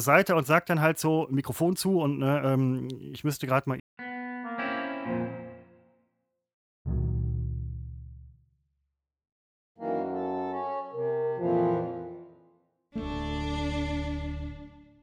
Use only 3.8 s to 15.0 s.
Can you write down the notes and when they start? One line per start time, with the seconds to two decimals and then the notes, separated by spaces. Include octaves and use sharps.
3.99 B3
4.44 A#3
4.58 C4 C#4 E4
5.05 F2 A#2 C5
6.86 C#2 A#2 D#3 F#3
9.78 F#2 D#3 E3 A#3
10.13 A4
10.51 C#4
10.93 C3 A#4
11.37 F2 A#2 E3 F3
12.95 D1 G1 A3 D4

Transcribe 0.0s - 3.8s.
Seite und sagt dann halt so Mikrofon zu und ne, ähm, ich müsste gerade mal